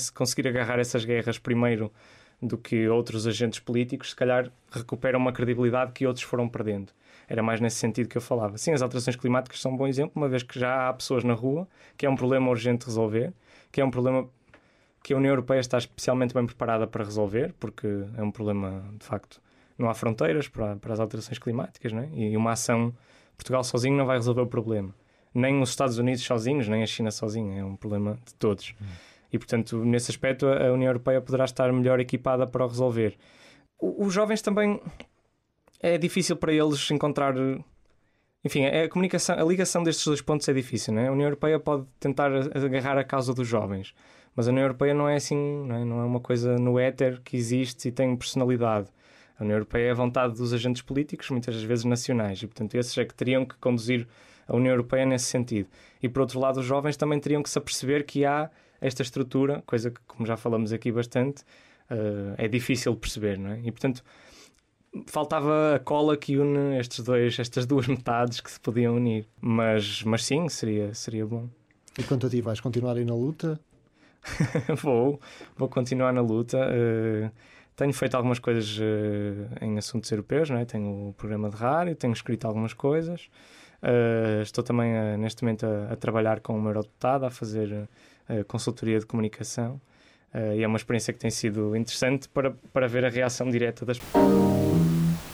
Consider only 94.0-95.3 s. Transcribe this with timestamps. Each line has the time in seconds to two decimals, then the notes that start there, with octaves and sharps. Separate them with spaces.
94.14 G2 C#3 G3 A#3 D#4
94.73 E2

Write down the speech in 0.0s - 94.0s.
se conseguir agarrar essas guerras primeiro do que outros agentes políticos, se calhar recupera uma credibilidade que outros foram perdendo. Era mais nesse sentido que eu falava. Sim, as alterações climáticas são um bom exemplo, uma vez que já há pessoas na rua, que é um problema urgente de resolver, que é um problema que a União Europeia está especialmente bem preparada para resolver, porque é um problema, de facto, não há fronteiras para, para as alterações climáticas, né? e uma ação, Portugal sozinho não vai resolver o problema nem os Estados Unidos sozinhos, nem a China sozinha, é um problema de todos. Hum. E, portanto, nesse aspecto, a União Europeia poderá estar melhor equipada para o resolver. os jovens também é difícil para eles encontrar. Enfim, a comunicação, a ligação destes dois pontos é difícil, não é? A União Europeia pode tentar agarrar a causa dos jovens, mas a União Europeia não é assim, não é, não é uma coisa no éter que existe e tem personalidade. A União Europeia é a vontade dos agentes políticos, muitas vezes nacionais, e portanto esses é que teriam que conduzir a União Europeia nesse sentido. E por outro lado, os jovens também teriam que se aperceber que há esta estrutura, coisa que, como já falamos aqui bastante, uh, é difícil perceber, não é? E portanto faltava a cola que une estes dois, estas duas metades que se podiam unir. Mas, mas sim, seria, seria bom. E quanto a ti, vais continuar aí na luta? vou, vou continuar na luta. Uh, tenho feito algumas coisas uh, em assuntos europeus, não é? tenho o programa de rádio, tenho escrito algumas coisas. Uh, estou também neste momento a, a, trabalhar com uma eurodeputado, a fazer uh, consultoria de comunicação. e é uma experiência que tem sido interessante para, para ver a reação direta das